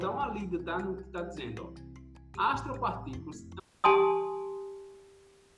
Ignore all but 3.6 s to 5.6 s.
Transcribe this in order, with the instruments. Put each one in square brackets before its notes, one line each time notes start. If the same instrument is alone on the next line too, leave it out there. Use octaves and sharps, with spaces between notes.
[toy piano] G4 G#5 A5 C6 D#6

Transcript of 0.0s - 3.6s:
dar uma lida tá, no que está dizendo. Ó. Astropartículas é